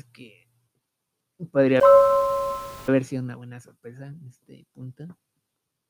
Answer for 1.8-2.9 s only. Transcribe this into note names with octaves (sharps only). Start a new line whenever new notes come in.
C#5 C6 E6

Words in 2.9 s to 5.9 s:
haber sido una buena sorpresa en este punto.